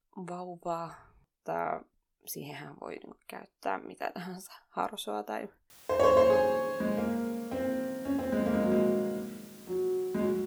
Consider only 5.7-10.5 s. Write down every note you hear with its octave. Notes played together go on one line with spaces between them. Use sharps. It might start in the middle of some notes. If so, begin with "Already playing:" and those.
C5
C#5
C5
C5
G#4
G#3
A#3
C4
C#4
C4
G#3
A#3
G#3
F#3
G#3
F#3
G#3
F#3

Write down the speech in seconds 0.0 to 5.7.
vauvaa, mutta siihenhän voi niin käyttää mitä tahansa harsoa tai